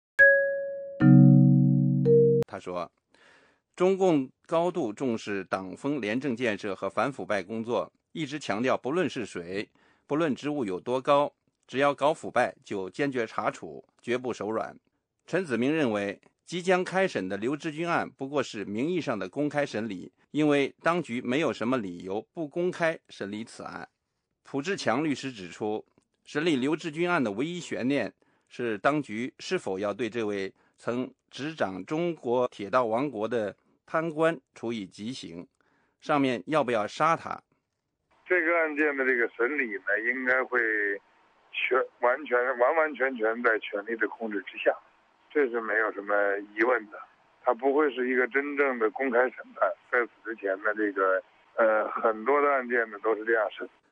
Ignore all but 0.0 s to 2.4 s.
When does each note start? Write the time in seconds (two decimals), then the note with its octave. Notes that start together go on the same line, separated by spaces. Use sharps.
0.19 C#5 G#6
1.00 C#3 F#3 B3 D#4
2.05 A#4